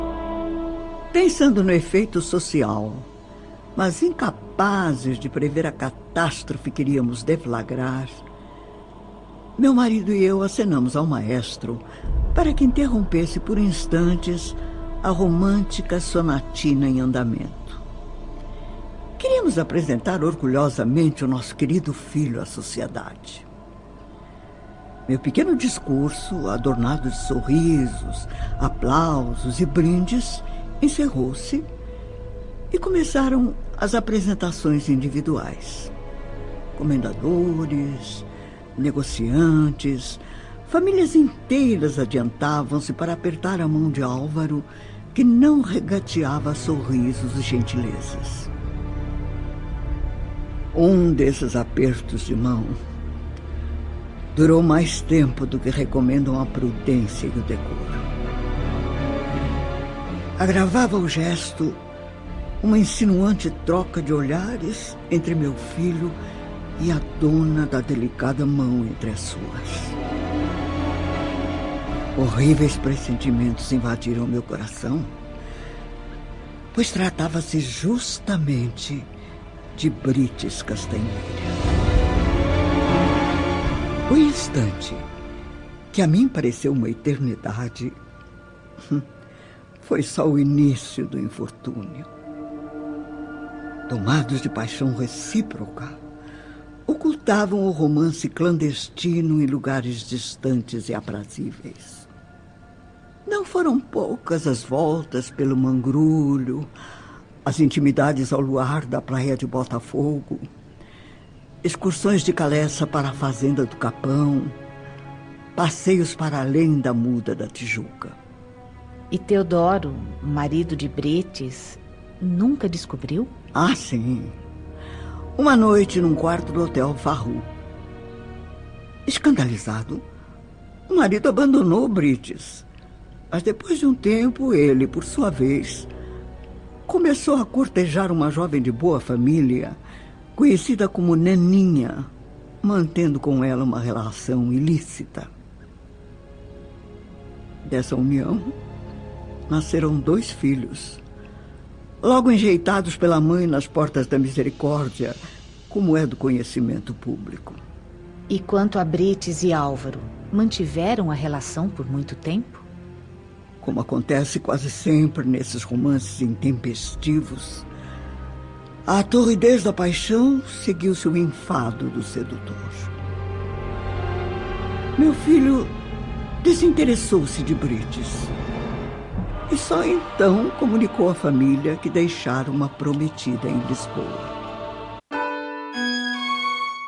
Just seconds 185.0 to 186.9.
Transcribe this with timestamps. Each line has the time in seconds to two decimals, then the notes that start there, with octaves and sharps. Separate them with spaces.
185.11 D4 A4 B4
185.74 B3 G#6
186.17 C#6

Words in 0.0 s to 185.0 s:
Pensando no efeito social, mas incapazes de prever a catástrofe que iríamos deflagrar, meu marido e eu acenamos ao maestro para que interrompesse por instantes a romântica sonatina em andamento. Queríamos apresentar orgulhosamente o nosso querido filho à sociedade. Meu pequeno discurso, adornado de sorrisos, aplausos e brindes, encerrou-se e começaram as apresentações individuais. Comendadores, negociantes, famílias inteiras adiantavam-se para apertar a mão de Álvaro, que não regateava sorrisos e gentilezas. Um desses apertos de mão durou mais tempo do que recomendam a prudência e o decoro. Agravava o gesto uma insinuante troca de olhares entre meu filho e a dona da delicada mão entre as suas. Horríveis pressentimentos invadiram meu coração, pois tratava-se justamente de Brites Castanheira. O instante que a mim pareceu uma eternidade foi só o início do infortúnio. Tomados de paixão recíproca, ocultavam o romance clandestino em lugares distantes e aprazíveis. Não foram poucas as voltas pelo mangrulho, as intimidades ao luar da praia de Botafogo, excursões de Caleça para a fazenda do Capão, passeios para além da muda da Tijuca. E Teodoro, marido de Bretes, nunca descobriu? Ah, sim. Uma noite num quarto do Hotel Farru. Escandalizado, o marido abandonou Brites. Mas depois de um tempo, ele, por sua vez, começou a cortejar uma jovem de boa família, conhecida como Neninha, mantendo com ela uma relação ilícita. Dessa união, nasceram dois filhos, logo enjeitados pela mãe nas portas da misericórdia, como é do conhecimento público. E quanto a Brites e Álvaro, mantiveram a relação por muito tempo? como acontece quase sempre nesses romances intempestivos, a torridez da paixão seguiu-se o enfado do sedutor. Meu filho desinteressou-se de Brites. E só então comunicou à família que deixara uma prometida em Lisboa.